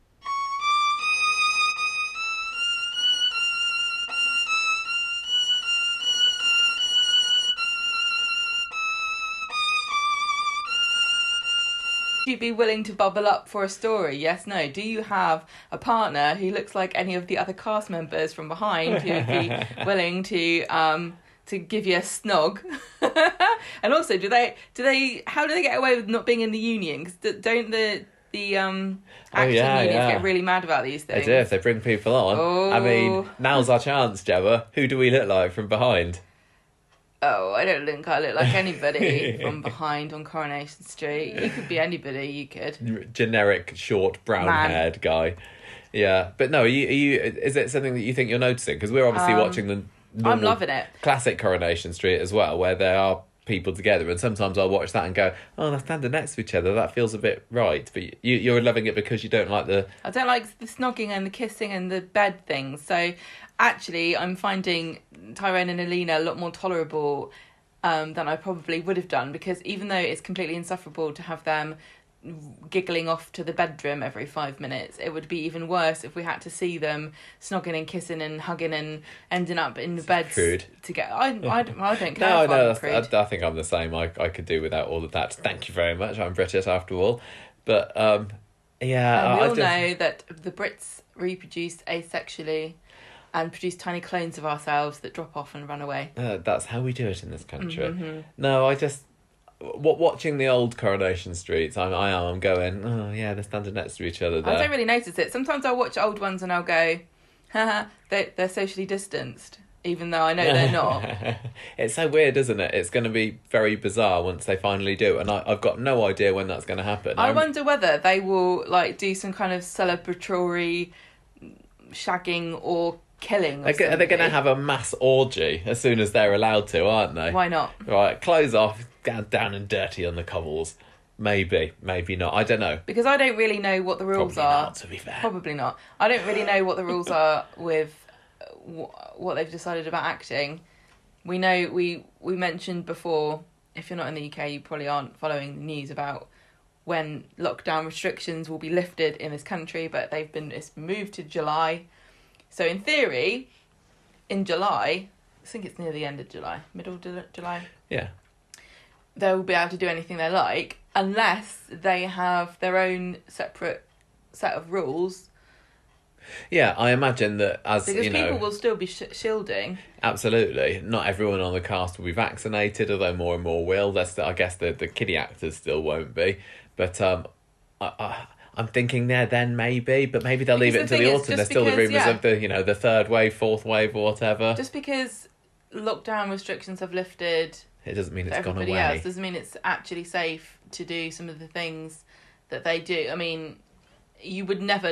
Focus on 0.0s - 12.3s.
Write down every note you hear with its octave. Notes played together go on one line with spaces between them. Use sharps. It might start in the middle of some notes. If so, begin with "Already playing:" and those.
C#6
D6
D#6
D#6
E6
F6
F#6
F6
F6
E6
F6
F#6
F6
F#6
F6
F#6
F6
E6
D#6
D6
F6
F6
F6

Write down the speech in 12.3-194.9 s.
you be willing to bubble up for a story? Yes, no. Do you have a partner who looks like any of the other cast members from behind who would be willing to, um, to give you a snog? and also, do they, do they, how do they get away with not being in the union? Because don't the the um acting Oh, yeah, unions yeah. get really mad about these things. They do if they bring people on. I mean, Oh. now's our chance, Gemma. Who do we look like from behind? Oh, I don't think I look like anybody from behind on Coronation Street. You could be anybody, you could. generic short brown haired guy. Yeah, but no, are you, are you is it something that you think you're noticing? Because we're obviously Um, watching the. I'm loving it. classic Coronation Street as well, where there are people together, and sometimes I'll watch that and go, "Oh, they're standing next to each other. That feels a bit right." But you, you're loving it because you don't like the I don't like the snogging and the kissing and the bed things. So actually, I'm finding Tyrone and Alina a lot more tolerable um, than I probably would have done because even though it's completely insufferable to have them giggling off to the bedroom every five minutes, it would be even worse if we had to see them snogging and kissing and hugging and ending up in the beds crude. together. I, I, I don't care. No, no. I, I think I'm the same. I, I could do without all of that. Thank you very much. I'm British after all. But um, yeah, And we I all just- know that the Brits reproduce asexually and produce tiny clones of ourselves that drop off and run away. Uh, that's how we do it in this country. Mm-hmm. No, I just w- watching the old Coronation Streets. I'm, I am. I'm going. Oh yeah, they're standing next to each other there. I don't really notice it. Sometimes I'll watch old ones and I'll go, haha, they, they're socially distanced, even though I know they're not. it's so weird, isn't it? It's going to be very bizarre once they finally do, and I, I've got no idea when that's going to happen. I I'm- wonder whether they will like do some kind of celebratory shagging or killing. They're, go- they're going to have a mass orgy as soon as they're allowed to, aren't they? Why not? Right, clothes off, down, down and dirty on the cobbles. Maybe, maybe not. I don't know. Because I don't really know what the rules Probably are. not, to be fair. Probably not. I don't really know what the rules are with uh, wh- what they've decided about acting. We know we we mentioned before. If you're not in the UK, you probably aren't following the news about when lockdown restrictions will be lifted in this country. But they've been it's moved to July. So in theory, in July, I think it's near the end of July, middle Ju- July Yeah. they will be able to do anything they like unless they have their own separate set of rules Yeah, I imagine that as because you know, people will still be sh- shielding absolutely, not everyone on the cast will be vaccinated, although more and more will. That's I guess the the kiddie actors still won't be, but um, I, I, I'm thinking there then maybe, but maybe they'll leave it Because until the the thing is, autumn. There's still the rumours yeah. of the you know the third wave, fourth wave, or whatever. just because lockdown restrictions have lifted it doesn't mean it's gone away. else doesn't mean it's actually safe to do some of the things that they do i mean you would never